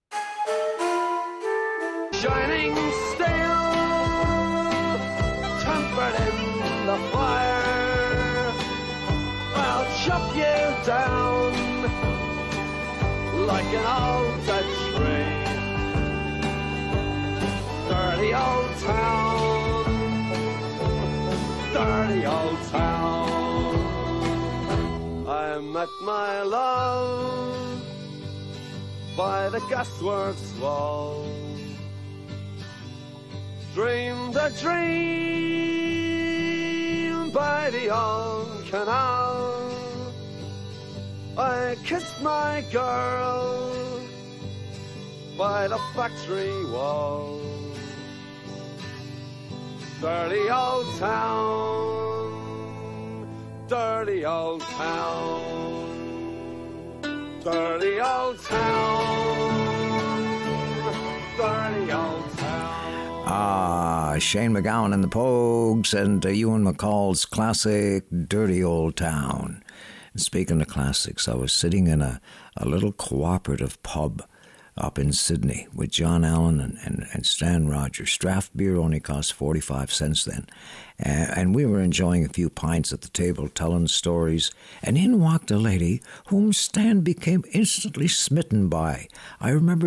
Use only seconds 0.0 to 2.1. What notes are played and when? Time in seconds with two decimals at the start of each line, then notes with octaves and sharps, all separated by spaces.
0.13 G#5
0.46 A4 D#5
0.78 F4 B5
1.42 G4 A4
1.80 E4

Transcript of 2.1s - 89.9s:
Shining steel Tempered in the fire chop you down Like an old Dutch tree Dirty old town Dirty old town I met my love by the gasworks wall. Dreamed a dream by the old canal. I kissed my girl by the factory wall. Dirty old town, dirty old town dirty old town, dirty old town. Ah, Shane MacGowan and the Pogues and uh, Ewan MacColl's classic Dirty Old Town. Speaking of classics, I was sitting in a, a little cooperative pub up in Sydney with John Allen and, and, and Stan Rogers. Draft beer only cost 45 cents then. Uh, and we were enjoying a few pints at the table, telling stories. And in walked a lady whom Stan became instantly smitten by. I remember